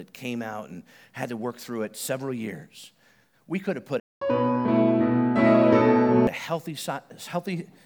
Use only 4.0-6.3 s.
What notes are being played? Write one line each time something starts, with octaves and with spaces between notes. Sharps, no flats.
C#5
B2 B4
A3 E4
B2
A3 C#4 E4 E5
D#5
C#5
B4
B2 A4
F#3 A3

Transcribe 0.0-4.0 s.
that came out and had to work through it several years we could have put